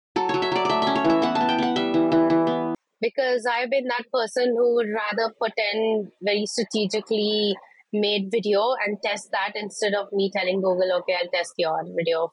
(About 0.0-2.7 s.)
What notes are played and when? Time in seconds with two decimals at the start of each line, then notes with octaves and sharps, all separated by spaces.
0.16 F#3 A4
0.29 F#3 C#5
0.42 E5
0.52 F#3 D5
0.65 A3 D5 E5
0.82 C#4 E5
0.95 C#5
1.04 E3
1.10 E5
1.22 B3 F#5
1.35 A5
1.41 B3
1.49 G5
1.58 B3 F#5
1.76 G3 E5
1.94 E3
2.12 E3
2.30 E3
2.47 B3